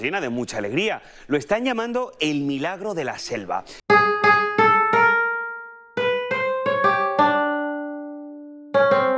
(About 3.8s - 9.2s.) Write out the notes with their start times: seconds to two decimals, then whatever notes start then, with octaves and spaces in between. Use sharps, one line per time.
3.90 G#4
4.24 G#4
4.58 A4
4.93 A#4
5.97 B4
6.31 C5
6.66 C#5
6.84 G4
7.19 D4
8.74 C#4
8.91 C4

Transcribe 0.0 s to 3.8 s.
llena de mucha alegría. Lo están llamando el milagro de la selva.